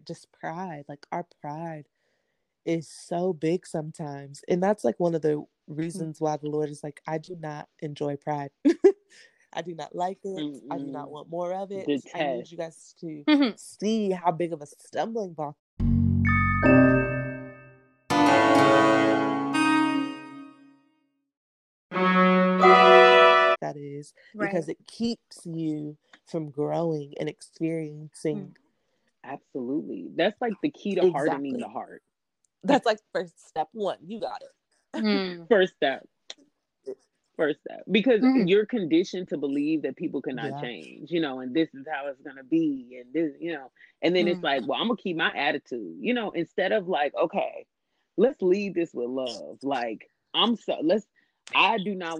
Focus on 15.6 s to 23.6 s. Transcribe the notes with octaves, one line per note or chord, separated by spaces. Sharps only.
F#1
D#6 A6 C#7
C3 D5 D#5 G6 A6 E7
B3 D4 F4
A2 C#4
C#3 C#4
D#4
F#3
F#4 B4 D5 E5 F#5 D#6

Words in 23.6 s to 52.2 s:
that is because it keeps you from growing and experiencing. Absolutely. That's like the key to hardening the heart. That's like first step one. You got it. Mm. First step. First step. Because Mhm. you're conditioned to believe that people cannot Yeah. change, you know, and this is how it's gonna be, and this, you know, and then it's Mm. like, well, I'm gonna keep my attitude, you know, instead of like, okay, let's lead this with love. Like, I'm so let's I do not